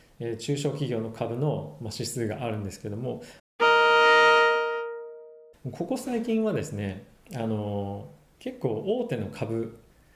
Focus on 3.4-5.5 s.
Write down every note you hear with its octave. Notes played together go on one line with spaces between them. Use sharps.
A#4 D#5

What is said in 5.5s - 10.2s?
ここ最近はですねあの結構大手の株